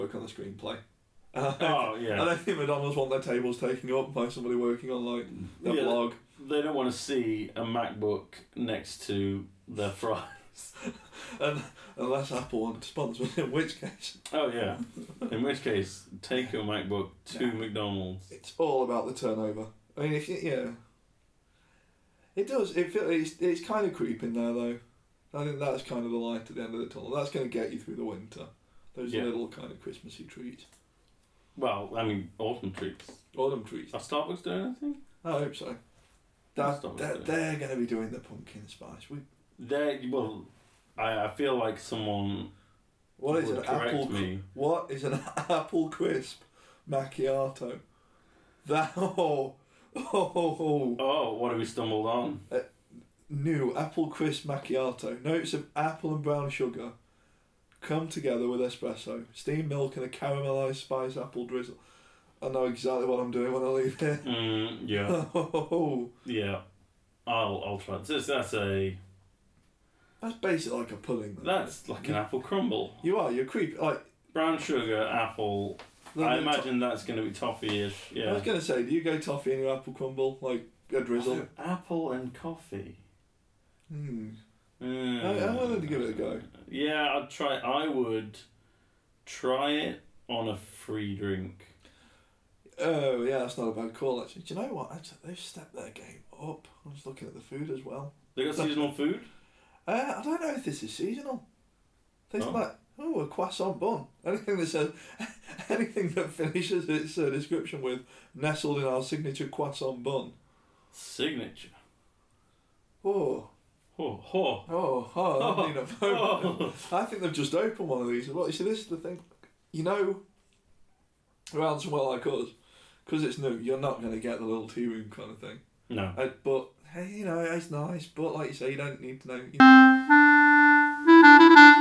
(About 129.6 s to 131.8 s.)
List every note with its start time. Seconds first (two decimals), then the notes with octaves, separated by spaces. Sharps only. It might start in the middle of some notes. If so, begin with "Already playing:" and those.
Already playing: C4
130.09 D4
131.07 E4
131.23 D4
131.40 E4
131.50 E4
131.56 D4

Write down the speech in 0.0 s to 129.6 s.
work on the screenplay. I don't, Oh I yeah. don't think McDonald's want their tables taken up by somebody working on like their Yeah. blog. They don't want to see a MacBook next to their fries. And unless Apple want to sponsor, in which case Oh yeah. In which case, take your MacBook to Yeah. McDonald's. it's all about the turnover. I mean, if you, yeah, it does. It feel it's it's kind of creeping there though. I think that's kind of the light at the end of the tunnel. That's going to get you through the winter. Those Yeah. little kind of Christmassy treats, Well, I mean, autumn treats. autumn treats. Are Starbucks doing anything? I hope so. That, Stop they're, they're going to be doing the pumpkin spice. We, They well, I, I feel like someone what is would an correct apple? me. What is an apple crisp macchiato? That oh oh, oh oh, Oh, what have we stumbled on? Uh, new apple crisp macchiato. Notes of apple and brown sugar come together with espresso, steamed milk, and a caramelized spice apple drizzle. I know exactly what I'm doing when I leave here. Mm, yeah, Oh, yeah. I'll I'll try. This that's a that's basically like a pudding. Though. that's like an apple crumble. you are. You're creepy. Like Brown sugar, apple. I imagine that's going to be toffee-ish. Yeah. I was going to say, do you go toffee in your apple crumble? Like a drizzle. Oh, apple and coffee. Hmm. Mm. I- I'm willing to give it a go. Yeah, I'd try. I would try it on a free drink. Oh yeah, that's not a bad call actually. Do you know what? Actually, they've stepped their game up. I was looking at the food as well. They got seasonal food. Uh, I don't know if this is seasonal. Things Oh. like oh a croissant bun. Anything that says anything that finishes its uh, description with nestled in our signature croissant bun. Signature. Oh Oh, oh. oh oh! I, mean, Oh. I think they've just opened one of these. Well, you see, this is the thing. You know, around somewhere like us, because it's new, you're not going to get the little tea room kind of thing. No. Uh, but hey, you know, it's nice. But like you say, you don't need to know. You